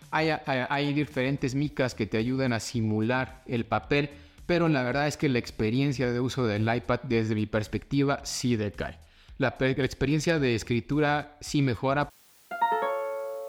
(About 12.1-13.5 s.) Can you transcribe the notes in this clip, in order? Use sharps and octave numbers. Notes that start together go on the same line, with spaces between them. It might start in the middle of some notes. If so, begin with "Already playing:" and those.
F5
A#5
A4
C#5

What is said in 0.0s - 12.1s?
hay, hay, diferentes micas que te ayudan a simular el papel, pero la verdad es que la experiencia de uso del iPad desde mi perspectiva sí decae. La, experiencia de escritura sí mejora